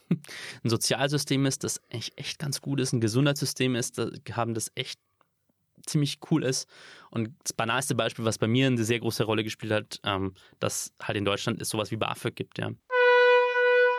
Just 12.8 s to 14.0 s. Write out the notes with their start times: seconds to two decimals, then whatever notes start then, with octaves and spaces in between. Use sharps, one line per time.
12.93 B4
13.54 B4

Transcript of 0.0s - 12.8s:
ein Sozialsystem ist, das eigentlich echt ganz gut ist, ein Gesundheitssystem ist, das haben das echt ziemlich cool ist. Und das banalste Beispiel, was bei mir eine sehr große Rolle gespielt hat, ähm, dass halt in Deutschland es sowas wie BAföG gibt, ja.